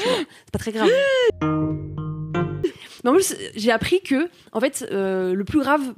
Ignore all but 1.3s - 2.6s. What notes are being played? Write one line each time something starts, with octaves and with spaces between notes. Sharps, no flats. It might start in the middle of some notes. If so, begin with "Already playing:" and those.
Already playing: G1 F2
D#3 D#4
G1
D#3
G1 F3 F4